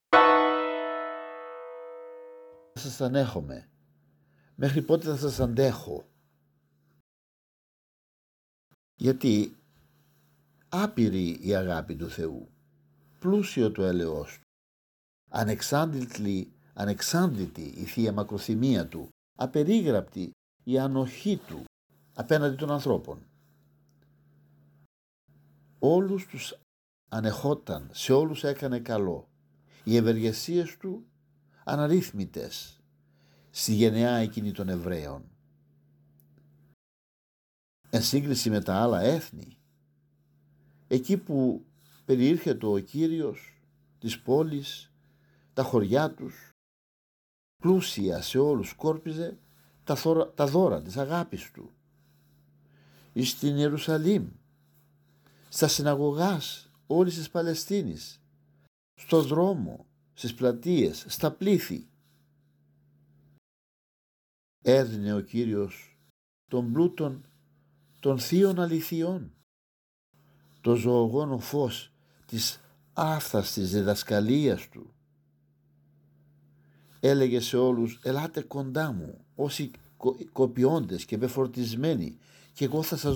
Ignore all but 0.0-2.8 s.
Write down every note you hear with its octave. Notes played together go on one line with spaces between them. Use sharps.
D#4 B4 E5 F#5 A5 C#6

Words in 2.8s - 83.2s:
σας ανέχομαι, μέχρι πότε θα σας αντέχω, γιατί άπειρη η αγάπη του Θεού, πλούσιο το έλεος του, ανεξάντλητη, ανεξάντλητη η Θεία Μακροθυμία του, απερίγραπτη η ανοχή του απέναντι των ανθρώπων. Όλους τους ανεχόταν, σε όλους έκανε καλό. Οι ευεργεσίες του αναρρύθμιτες στη γενεά εκείνη των Εβραίων εν σύγκριση με τα άλλα έθνη. Εκεί που περιήρχεται ο Κύριος της πόλης, τα χωριά τους, πλούσια σε όλους σκόρπιζε τα, δώρα, τα δώρα της αγάπης του. Στην Ιερουσαλήμ, στα συναγωγάς όλης της Παλαιστίνης, στο δρόμο, στις πλατείες, στα πλήθη. Έδινε ο Κύριος τον πλούτον των θείων αληθιών. Το ζωογόνο φως της άφθαστης διδασκαλίας του. Έλεγε σε όλους «Ελάτε κοντά μου όσοι κοπιώντες και μπεφορτισμένοι και εγώ θα σας